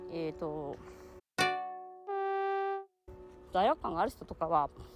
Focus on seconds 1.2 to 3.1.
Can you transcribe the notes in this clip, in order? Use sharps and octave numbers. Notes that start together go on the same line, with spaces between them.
F#4 D5
G4